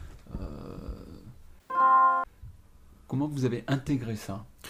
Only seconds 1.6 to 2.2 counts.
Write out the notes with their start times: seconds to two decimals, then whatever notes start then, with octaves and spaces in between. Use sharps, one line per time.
1.70 C5
1.75 F4
1.80 C4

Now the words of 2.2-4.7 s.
comment vous avez intégré ça?